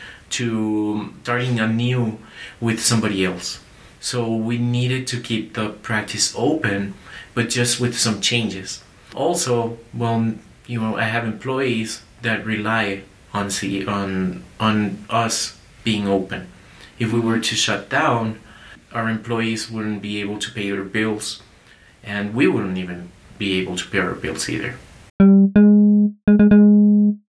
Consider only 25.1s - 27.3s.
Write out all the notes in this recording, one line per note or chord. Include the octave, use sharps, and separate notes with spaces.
G3
G#3
G#3
G#3
G#3